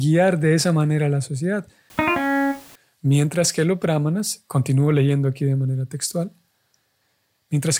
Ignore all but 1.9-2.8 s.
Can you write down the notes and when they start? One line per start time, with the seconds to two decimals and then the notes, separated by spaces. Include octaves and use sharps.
1.99 D#4
2.07 F4
2.16 C#4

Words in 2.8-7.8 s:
mientras que los Brahmanas, continúo leyendo aquí de manera textual, mientras